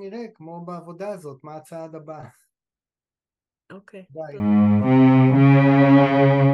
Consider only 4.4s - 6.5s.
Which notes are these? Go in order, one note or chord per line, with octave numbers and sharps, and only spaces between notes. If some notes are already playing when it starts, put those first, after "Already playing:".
Already playing: G#2
C3
C#3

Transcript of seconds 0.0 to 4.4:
נראה, כמו בעבודה הזאת, מה הצעד הבא. אוקיי, okay,